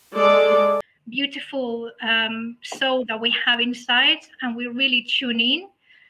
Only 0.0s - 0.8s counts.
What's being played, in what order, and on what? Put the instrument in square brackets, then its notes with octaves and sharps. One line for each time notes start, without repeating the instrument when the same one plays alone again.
[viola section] G#3 A4 D5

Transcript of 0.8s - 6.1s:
beautiful um, soul that we have inside, and we really tune in